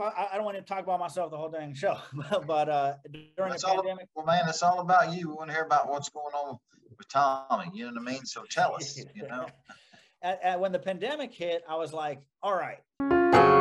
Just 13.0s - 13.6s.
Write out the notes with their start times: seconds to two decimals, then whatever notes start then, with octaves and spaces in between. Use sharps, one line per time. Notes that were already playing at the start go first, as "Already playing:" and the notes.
Already playing: C#4
13.11 F4
13.32 F2 C#3 F#3 C#4 G#4